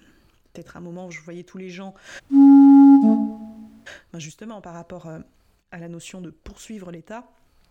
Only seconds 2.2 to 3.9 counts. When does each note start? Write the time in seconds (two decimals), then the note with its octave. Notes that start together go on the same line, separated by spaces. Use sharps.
2.31 C#4
3.02 A3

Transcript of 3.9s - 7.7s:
ben, justement par rapport euh, à la notion de poursuivre l'État